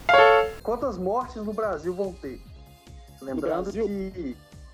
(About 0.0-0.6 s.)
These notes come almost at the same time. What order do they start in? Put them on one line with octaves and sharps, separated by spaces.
F5 C#5 A4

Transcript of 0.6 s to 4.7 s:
quantas mortes no Brasil vão ter? Lembrando Brasil? que.